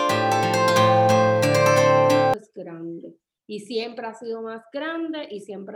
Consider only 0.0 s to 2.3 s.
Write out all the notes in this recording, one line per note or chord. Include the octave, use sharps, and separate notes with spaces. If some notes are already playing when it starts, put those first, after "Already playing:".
Already playing: D4 F4 A4 C5 D5
A2 G4
A4
F3
C5
F4
A2 G4
A2 C5
D3 D5
C5
A4
C4 C5
D3 G4